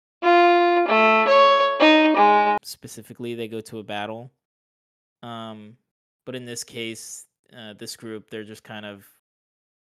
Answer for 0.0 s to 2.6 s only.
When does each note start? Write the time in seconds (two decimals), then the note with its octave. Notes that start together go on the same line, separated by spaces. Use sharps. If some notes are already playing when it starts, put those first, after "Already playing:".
0.23 F4
0.88 A3
1.28 C#5
1.80 D#4
2.16 G#3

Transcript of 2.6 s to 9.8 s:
Specifically they go to a battle. Um but in this case uh, this group they're just kind of